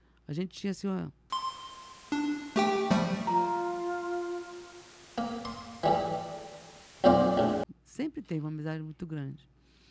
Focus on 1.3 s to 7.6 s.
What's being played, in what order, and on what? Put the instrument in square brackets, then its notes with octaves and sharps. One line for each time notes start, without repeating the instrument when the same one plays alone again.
[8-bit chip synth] C6
D4
A3 G4 G5
F3 G3 A3
[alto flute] F4 [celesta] A#5
[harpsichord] A#3
C6
E3 G3 A4
B1 F2 A#2 C5 D5 F5
A#1 A2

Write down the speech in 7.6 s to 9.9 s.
sempre teve uma amizade muito grande.